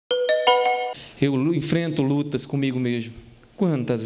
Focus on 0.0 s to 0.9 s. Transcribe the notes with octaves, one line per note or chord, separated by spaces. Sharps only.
B4
D#5
B4 F#5 B5
F#5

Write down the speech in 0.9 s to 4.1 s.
eu enfrento lutas comigo mesmo Quantas